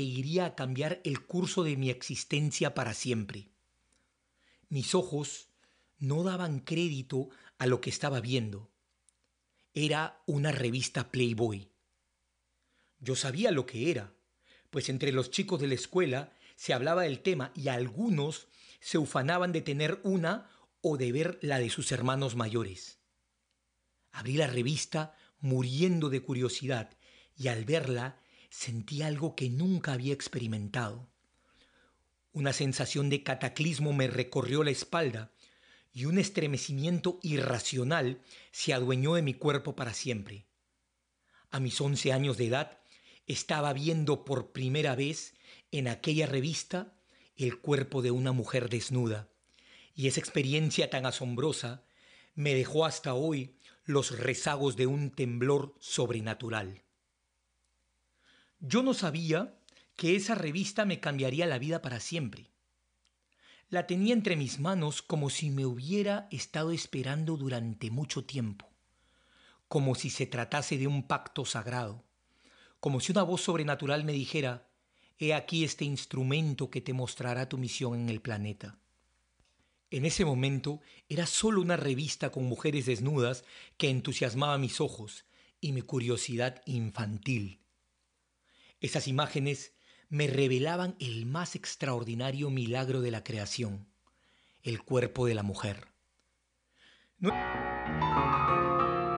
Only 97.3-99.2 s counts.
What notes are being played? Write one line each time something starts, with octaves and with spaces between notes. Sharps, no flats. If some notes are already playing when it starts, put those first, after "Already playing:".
Already playing: B1 F#5 G#5
B1
D#2
A5 B5
E6
C#3 C#6 D#6
C#6 D#6
F3 C#6 D#6
A#3 D6 E6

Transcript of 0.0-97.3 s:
iría a cambiar el curso de mi existencia para siempre. Mis ojos no daban crédito a lo que estaba viendo. Era una revista Playboy. Yo sabía lo que era, pues entre los chicos de la escuela se hablaba del tema y algunos se ufanaban de tener una o de ver la de sus hermanos mayores. Abrí la revista muriendo de curiosidad y al verla sentí algo que nunca había experimentado. Una sensación de cataclismo me recorrió la espalda y un estremecimiento irracional se adueñó de mi cuerpo para siempre. A mis once años de edad estaba viendo por primera vez en aquella revista el cuerpo de una mujer desnuda, y esa experiencia tan asombrosa me dejó hasta hoy los rezagos de un temblor sobrenatural. Yo no sabía que esa revista me cambiaría la vida para siempre. La tenía entre mis manos como si me hubiera estado esperando durante mucho tiempo, como si se tratase de un pacto sagrado, como si una voz sobrenatural me dijera, He aquí este instrumento que te mostrará tu misión en el planeta. En ese momento era solo una revista con mujeres desnudas que entusiasmaba mis ojos y mi curiosidad infantil. Esas imágenes me revelaban el más extraordinario milagro de la creación, el cuerpo de la mujer. No